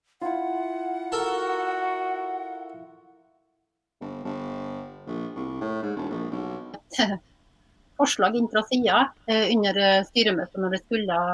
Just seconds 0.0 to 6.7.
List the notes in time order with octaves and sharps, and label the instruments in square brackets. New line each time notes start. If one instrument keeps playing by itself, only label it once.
[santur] E4 F4 [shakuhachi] F#5
[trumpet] F#4 [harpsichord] A4 A#4 A5
[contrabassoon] G1
G1
A#1
C2
A2
G#2
E1
A#1
B1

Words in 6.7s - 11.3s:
et forslag inn fra sida under styremøtet når det skulle